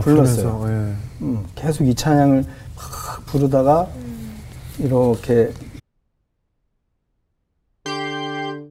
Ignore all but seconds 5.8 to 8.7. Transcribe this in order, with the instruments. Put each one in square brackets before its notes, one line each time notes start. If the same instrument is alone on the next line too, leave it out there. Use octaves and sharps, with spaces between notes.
[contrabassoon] D3 [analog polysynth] G4 C6 G6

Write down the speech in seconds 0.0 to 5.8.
불렀어요. 예. 음, 계속 이 찬양을 막 부르다가 이렇게